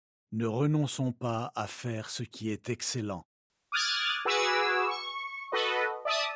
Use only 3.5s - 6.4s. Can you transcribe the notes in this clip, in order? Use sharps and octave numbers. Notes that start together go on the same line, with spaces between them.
D6 D#6 F6 F#6 G#6 A6
F#4 G#4 B4 G#5 D6 E6
C#6
F#4 A4 B4 D#5
D5 E5 A5 D#6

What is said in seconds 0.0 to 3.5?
Ne renonçons pas à faire ce qui est excellent.